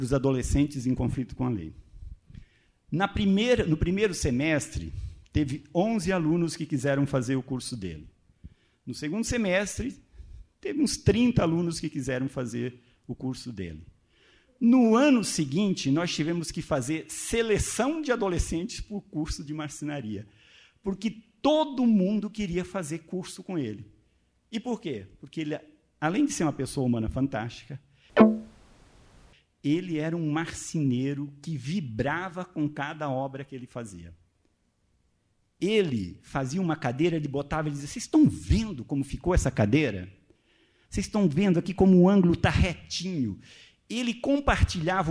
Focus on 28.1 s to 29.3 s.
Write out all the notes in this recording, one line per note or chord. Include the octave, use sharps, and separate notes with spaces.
A3 F4 A4 B4 D5